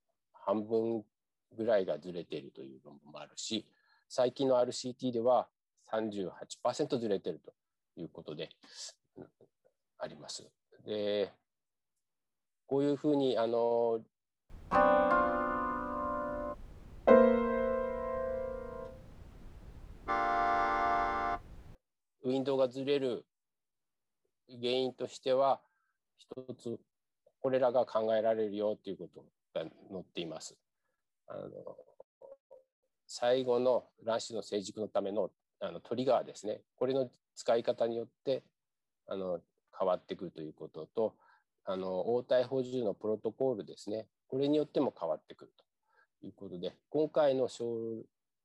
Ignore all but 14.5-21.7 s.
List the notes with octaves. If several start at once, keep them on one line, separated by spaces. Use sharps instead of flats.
F#3 B3 C4 D4
F4
A#3 B4 C5 E5
A#3 D4 F4 G4 A4 F5